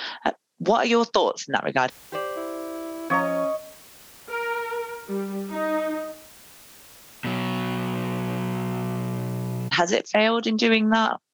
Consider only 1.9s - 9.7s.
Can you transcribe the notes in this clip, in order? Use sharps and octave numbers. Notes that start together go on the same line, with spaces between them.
G4 C5 D5
E4
F3 C#4 C#5 D#5 A#5
A#4
G3
D#4
B2 F#3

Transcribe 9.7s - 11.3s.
Has it failed in doing that?